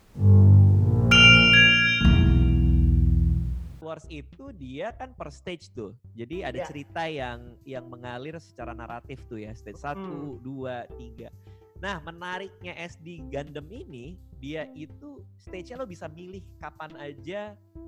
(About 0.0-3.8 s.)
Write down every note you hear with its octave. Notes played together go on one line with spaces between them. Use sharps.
G1
A#1
F6 D7 F7
G#6
B1 E2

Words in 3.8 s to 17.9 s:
Wars itu dia kan per stage tuh. Jadi ada yeah. cerita yang yang mengalir secara naratif tuh ya. Stage 1, hmm. 2, 3. Nah, menariknya SD Gundam ini dia itu stage-nya lo bisa milih kapan aja